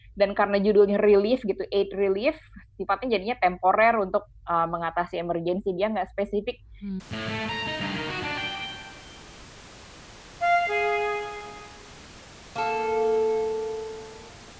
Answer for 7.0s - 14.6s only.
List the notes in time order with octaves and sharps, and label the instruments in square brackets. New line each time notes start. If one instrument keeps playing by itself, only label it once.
[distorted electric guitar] A2
A3
A#5
D#4
G2
D#3
F#4
D4
G5
[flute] F5
G#4
[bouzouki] A#3 A4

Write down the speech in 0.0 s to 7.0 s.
dan karena judulnya relief gitu aid relief sifatnya jadinya temporer untuk uh, mengatasi emergensi dia nggak spesifik hmm.